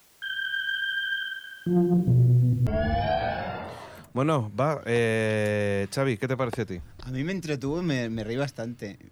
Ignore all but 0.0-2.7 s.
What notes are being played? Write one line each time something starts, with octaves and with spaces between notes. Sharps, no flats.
G6
F3
B2